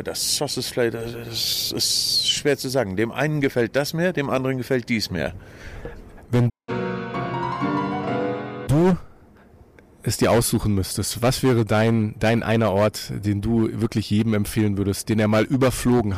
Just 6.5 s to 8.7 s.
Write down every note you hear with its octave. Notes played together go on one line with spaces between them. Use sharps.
C#2 B2 F#3 A#3
C#2 C3 F3 C#6
A#5
B5
C6
G2 D3 G3 A#3 D4 C#6
B5
F#5
E5
B2 G#3 B3 D4 F5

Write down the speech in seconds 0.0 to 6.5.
das Fly. Das ist schwer zu sagen. Dem einen gefällt das mehr, dem anderen gefällt dies mehr. Wenn